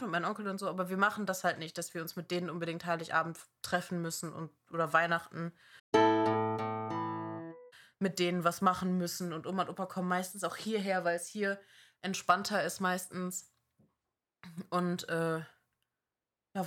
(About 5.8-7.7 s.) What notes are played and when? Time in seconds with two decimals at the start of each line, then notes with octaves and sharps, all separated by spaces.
5.94 A2 E4 A4
6.26 A2
6.58 A2
6.90 E3